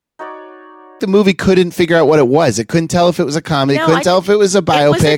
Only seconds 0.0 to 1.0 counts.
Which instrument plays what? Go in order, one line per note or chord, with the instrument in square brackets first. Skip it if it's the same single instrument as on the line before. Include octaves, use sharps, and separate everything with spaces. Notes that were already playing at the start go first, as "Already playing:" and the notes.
[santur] D#4 F#4 C#5 D5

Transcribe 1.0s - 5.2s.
the movie couldn't figure out what it was. It couldn't tell if it was a comedy. No, couldn't I tell if it was a biopic. It was a